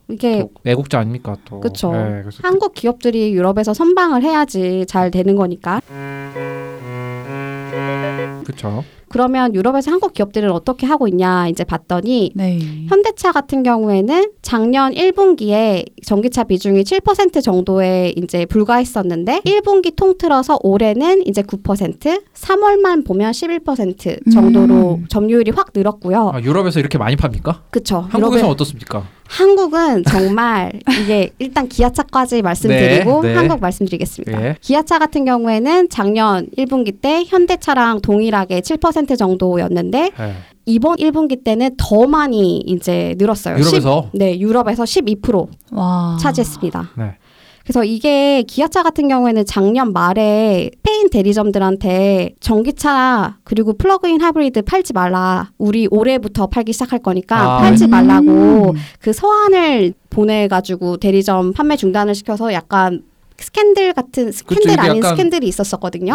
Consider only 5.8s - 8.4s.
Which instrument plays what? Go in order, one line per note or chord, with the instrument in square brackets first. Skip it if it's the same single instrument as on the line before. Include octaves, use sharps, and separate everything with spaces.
[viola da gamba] C#3
[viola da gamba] C#3 [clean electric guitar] B4
[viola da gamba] B2
C#3
[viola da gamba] C#3 [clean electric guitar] B4
[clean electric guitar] C#5
D5
B4